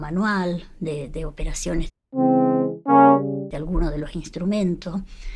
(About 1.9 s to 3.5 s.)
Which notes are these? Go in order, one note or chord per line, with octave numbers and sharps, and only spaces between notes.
C#3 E3 G#3 C4
C#3 G3 A#3 C#4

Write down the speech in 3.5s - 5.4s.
de alguno de los instrumentos.